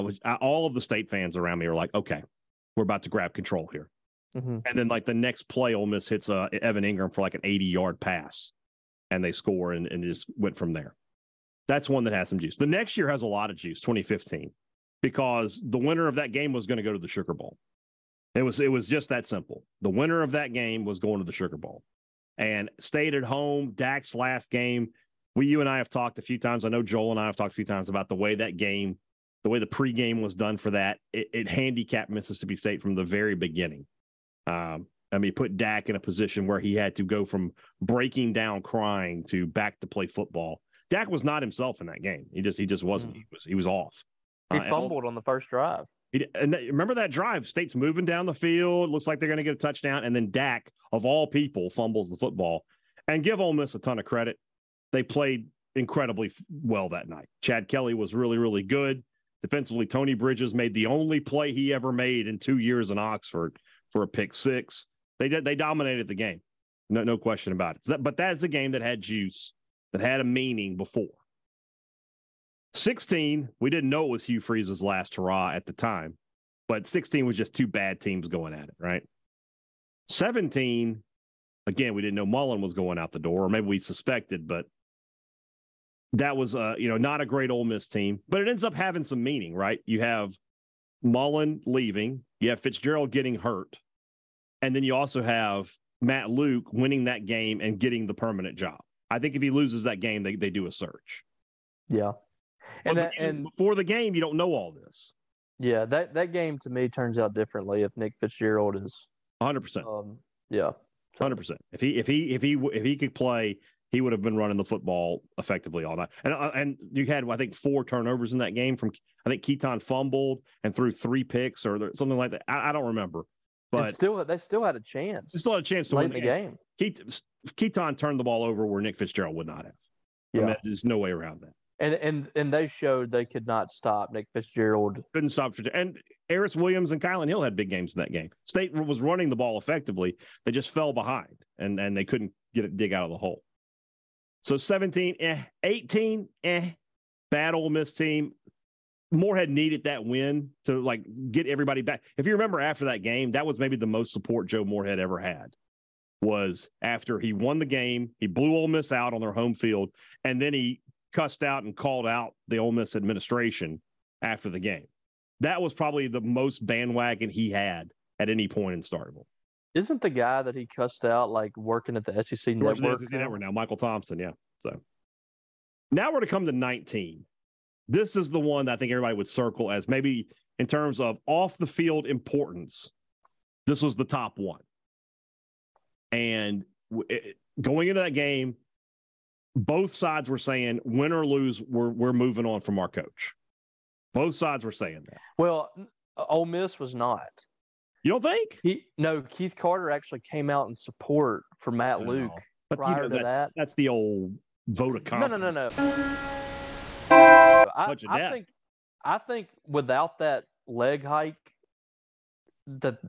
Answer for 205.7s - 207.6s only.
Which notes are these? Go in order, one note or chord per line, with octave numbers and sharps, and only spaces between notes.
C#4
E4 C5 G5